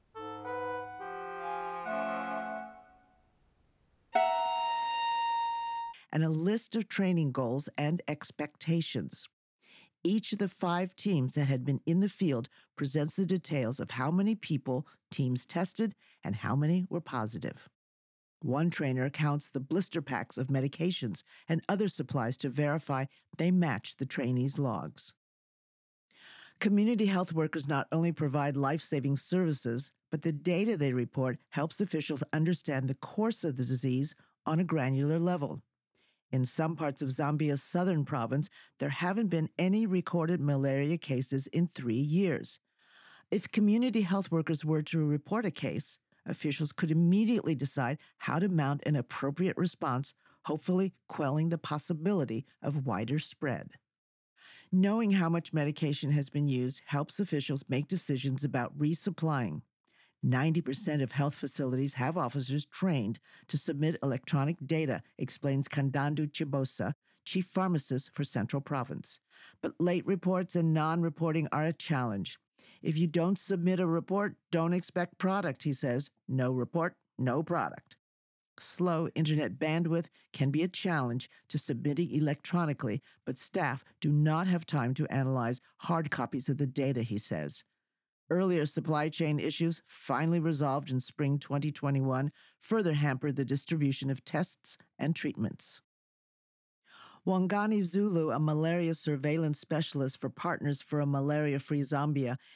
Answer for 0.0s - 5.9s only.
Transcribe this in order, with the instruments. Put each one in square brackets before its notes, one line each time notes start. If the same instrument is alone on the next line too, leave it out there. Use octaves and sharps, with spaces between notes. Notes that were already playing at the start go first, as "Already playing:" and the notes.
[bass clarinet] G#2 [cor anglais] A4
[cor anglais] B4 [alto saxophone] F#5
[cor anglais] F3 [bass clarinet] G4
[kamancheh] F5 G#5
[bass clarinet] A3 [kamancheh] C#4 E5 [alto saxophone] F#5
[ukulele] E5 F#5 [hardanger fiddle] A#5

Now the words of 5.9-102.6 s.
and a list of training goals and expectations. Each of the five teams that had been in the field presents the details of how many people teams tested and how many were positive. One trainer counts the blister packs of medications and other supplies to verify they match the trainees' logs. Community health workers not only provide life saving services, but the data they report helps officials understand the course of the disease on a granular level. In some parts of Zambia's southern province, there haven't been any recorded malaria cases in three years. If community health workers were to report a case, officials could immediately decide how to mount an appropriate response, hopefully quelling the possibility of wider spread. Knowing how much medication has been used helps officials make decisions about resupplying. 90% of health facilities have officers trained to submit electronic data, explains Kandandu Chibosa, chief pharmacist for Central Province. But late reports and non reporting are a challenge. If you don't submit a report, don't expect product, he says. No report, no product. Slow internet bandwidth can be a challenge to submitting electronically, but staff do not have time to analyze hard copies of the data, he says. Earlier supply chain issues, finally resolved in spring 2021, further hampered the distribution of tests and treatments. Wangani Zulu, a malaria surveillance specialist for Partners for a Malaria Free Zambia,